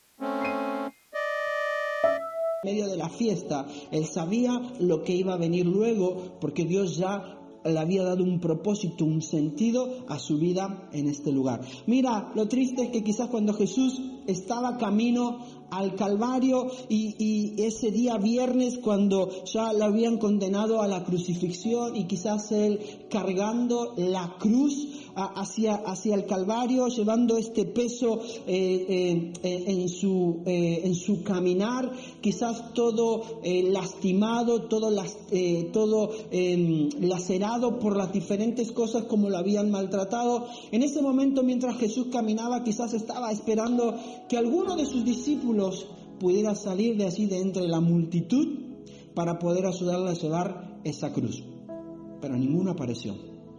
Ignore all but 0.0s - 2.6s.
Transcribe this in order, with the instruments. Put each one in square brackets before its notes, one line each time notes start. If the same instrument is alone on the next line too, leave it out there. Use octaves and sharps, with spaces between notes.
[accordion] A3 C4 C#4
[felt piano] C7 D#7
[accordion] D5 D#5
[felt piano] E5